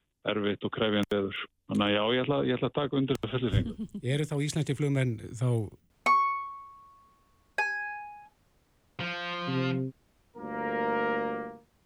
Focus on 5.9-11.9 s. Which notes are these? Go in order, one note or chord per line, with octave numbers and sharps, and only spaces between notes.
C#6
G#5
F3
C3
G1 D2 A#3 A#4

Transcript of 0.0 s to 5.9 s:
erfitt og krefjandi eður. Þannig að já, ég ætla, ég ætla að taka undir það föllir þengu. Eru þá íslenski flugmenn þá